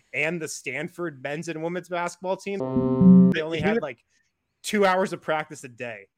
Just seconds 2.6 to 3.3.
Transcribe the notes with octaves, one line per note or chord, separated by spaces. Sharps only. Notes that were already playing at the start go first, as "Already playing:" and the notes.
Already playing: C3
B3
F#3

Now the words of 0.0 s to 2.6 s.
and the Stanford men's and women's basketball team.